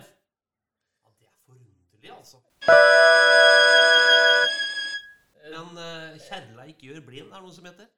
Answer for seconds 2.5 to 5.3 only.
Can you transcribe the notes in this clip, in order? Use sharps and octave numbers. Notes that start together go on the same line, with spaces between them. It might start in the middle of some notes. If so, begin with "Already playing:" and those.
B4 D5 E5 G#6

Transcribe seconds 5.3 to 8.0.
Men uh, kjærleik gjør blind, er det noe som heter?